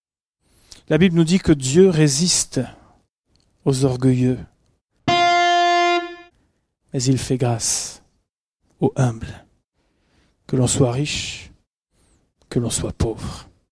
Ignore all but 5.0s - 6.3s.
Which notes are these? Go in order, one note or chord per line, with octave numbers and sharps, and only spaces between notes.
F4